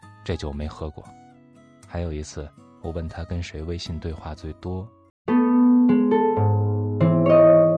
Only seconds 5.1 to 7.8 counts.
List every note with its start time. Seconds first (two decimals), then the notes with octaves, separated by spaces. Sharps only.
5.28 A3 B3 A4
5.89 G#3
6.11 A4
6.37 G#2
7.00 E3 C4
7.26 C#5 D#5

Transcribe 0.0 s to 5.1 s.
：“这酒没喝过。”还有一次。我问他跟谁微信对话最多，